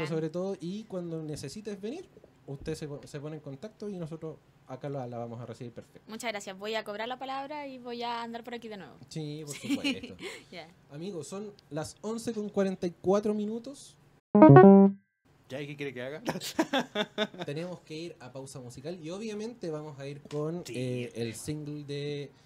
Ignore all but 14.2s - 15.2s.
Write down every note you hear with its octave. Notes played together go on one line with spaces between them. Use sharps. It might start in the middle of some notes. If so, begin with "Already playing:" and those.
G#3
D#4
C#3
F#4
G3